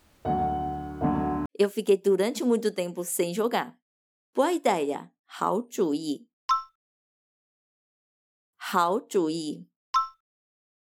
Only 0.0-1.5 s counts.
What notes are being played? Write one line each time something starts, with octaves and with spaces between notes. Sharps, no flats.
D2 D3 F#3 F#5
D2 D3 F#3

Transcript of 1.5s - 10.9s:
Eu fiquei durante muito tempo sem jogar. Boa ideia! 好主意。好主意。